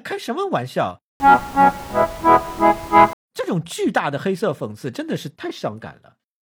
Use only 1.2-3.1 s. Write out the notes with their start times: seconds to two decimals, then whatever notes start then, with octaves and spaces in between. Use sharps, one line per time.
1.22 B2 F#3 C#4
1.56 B2 F#3 C#4
1.90 E2 B2 G#3 B3 E4
2.24 E2 B2 G#3 B3 E4
2.58 B2 G#3 E4 G#4
2.92 B2 G#3 E4 G#4